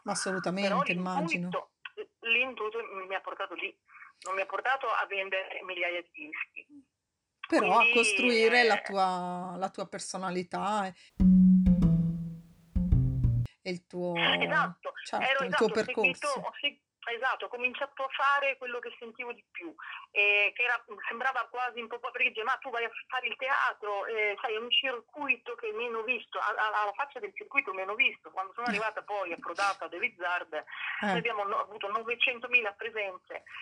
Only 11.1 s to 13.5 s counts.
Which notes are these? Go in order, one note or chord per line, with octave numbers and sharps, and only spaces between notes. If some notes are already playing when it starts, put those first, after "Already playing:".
F#3
F3
E3
F3
C3
A#2